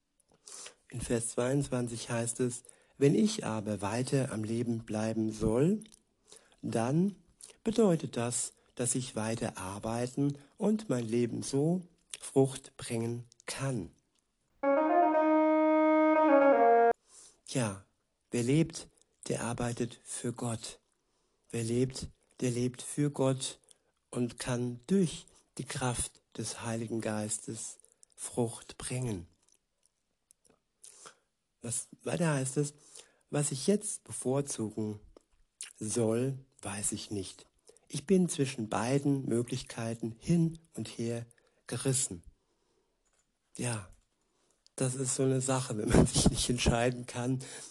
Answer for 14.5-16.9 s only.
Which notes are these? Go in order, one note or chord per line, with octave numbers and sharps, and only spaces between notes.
C#4
D#4
F4
D#4
D#4
D#4
C#4
C#4
A#3